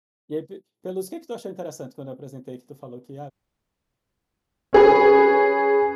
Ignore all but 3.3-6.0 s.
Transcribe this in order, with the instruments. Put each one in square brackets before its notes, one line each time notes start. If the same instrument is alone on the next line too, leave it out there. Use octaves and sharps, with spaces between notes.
[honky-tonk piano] C#4 G#4 B4